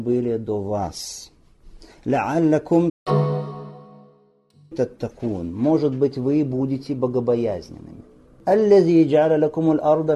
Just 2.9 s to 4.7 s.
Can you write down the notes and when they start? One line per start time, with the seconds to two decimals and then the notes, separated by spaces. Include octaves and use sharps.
3.07 E3 G#3 C#4 D#4 F#4 D#5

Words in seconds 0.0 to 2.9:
были до вас. «Ла'аллакум